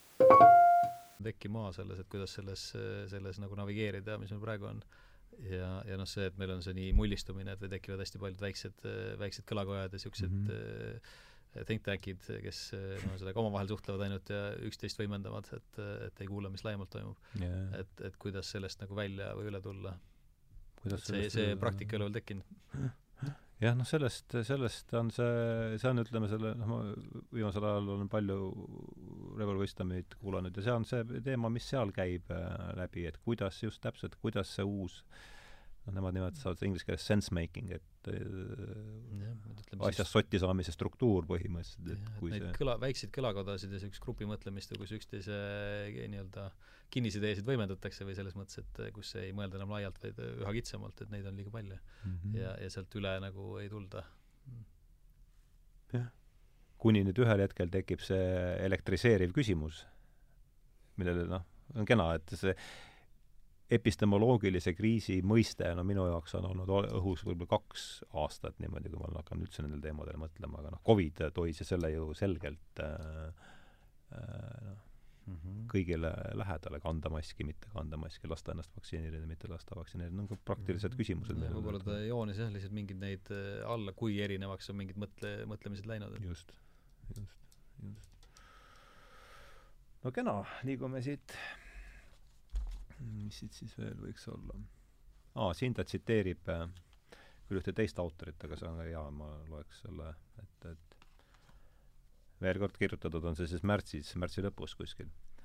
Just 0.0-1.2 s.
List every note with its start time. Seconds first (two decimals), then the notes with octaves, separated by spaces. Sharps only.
0.20 C5
0.30 C#6
0.40 F5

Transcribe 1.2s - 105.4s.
on tekkimas alles, et kuidas selles, selles nagu navigeerida, mis meil praegu on. ja, ja noh, see, et meil on see nii mullistumine, et tekivad hästi paljud väiksed, väiksed kõlakojad ja niisugused mm -hmm think tank'id, kes noh, sellega omavahel suhtlevad ainult ja üksteist võimendavad, et, et ei kuula, mis laiemalt toimub. Yeah.. et, et kuidas sellest nagu välja või üle tulla kuidas see, see praktika ei ole veel tekkinud? jah, noh sellest, sellest on see, see on, ütleme, selle, noh, ma viimasel ajal olen palju Revolve Wisdomit kuulanud ja see on see teema, mis seal käib äh, läbi, et kuidas just täpselt, kuidas see uus noh, nemad nimetavad inglise keeles sense making, et ja, asjast siis... sotti saamise struktuur põhimõtteliselt, et kui et see kõla, väikseid kõlakodasid ja niisugust grupimõtlemist, kus üksteise nii-öelda kinnisideesid võimendatakse või selles mõttes, et kus ei mõelda enam laialt, vaid üha kitsamalt, et neid on liiga palju mm. -hmm. ja, ja sealt üle nagu ei tulda. jah. kuni nüüd ühel hetkel tekib see elektriseeriv küsimus, millele noh, on kena, et see epistemoloogilise kriisi mõiste, no minu jaoks on olnud õhus võib-olla kaks aastat niimoodi, kui ma hakanud üldse nendel teemadel mõtlema, aga noh, Covid tois selle ju selgelt äh, äh, noh mm -hmm., kõigile lähedale, kanda maski, mitte kanda maski, lasta ennast vaktsineerida, mitte lasta vaktsineerida, no praktilised küsimused mm. -hmm. võib-olla ta joonis jah, lihtsalt mingeid neid äh, alla, kui erinevaks on mingid mõtle, mõtlemised läinud. just, just, just. no kena, liigume siit mis siit siis veel võiks olla? aa, siin ta tsiteerib äh, küll ühte teist autorit, aga see on ka hea, ma loeks selle ette, et veel kord kirjutatud on see siis märtsis, märtsi lõpus kuskil.